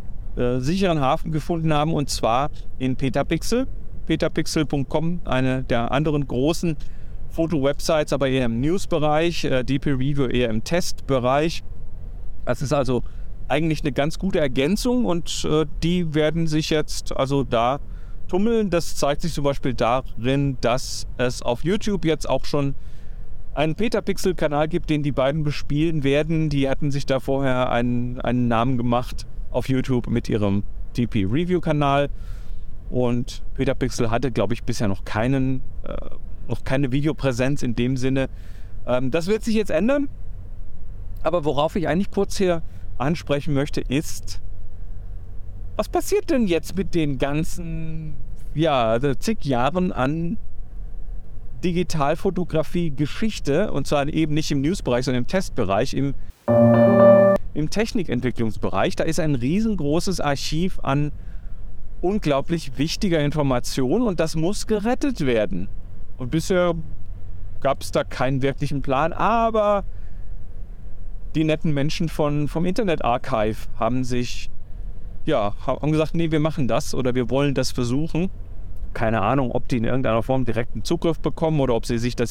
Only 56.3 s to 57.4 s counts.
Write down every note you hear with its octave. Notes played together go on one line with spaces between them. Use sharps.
A#2 D5
D5
G3
D5